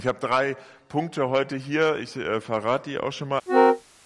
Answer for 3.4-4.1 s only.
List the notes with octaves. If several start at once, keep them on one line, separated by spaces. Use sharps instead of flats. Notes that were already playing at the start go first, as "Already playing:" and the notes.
C4 F#4 A#4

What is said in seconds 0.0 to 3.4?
Ich habe drei Punkte heute hier, ich äh, verrate die auch schon mal.